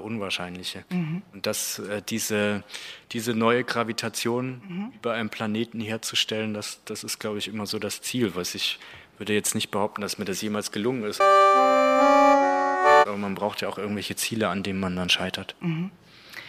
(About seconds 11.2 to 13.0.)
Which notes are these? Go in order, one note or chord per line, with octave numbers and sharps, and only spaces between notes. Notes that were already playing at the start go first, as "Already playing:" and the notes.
Already playing: G4 D5
C4
C#4
F#4
A4 D5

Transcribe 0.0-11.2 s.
Unwahrscheinliche. Mhm. Und dass äh, diese, diese neue Gravitation mhm. über einem Planeten herzustellen, das, das ist, glaube ich, immer so das Ziel, was ich würde jetzt nicht behaupten, dass mir das jemals gelungen ist,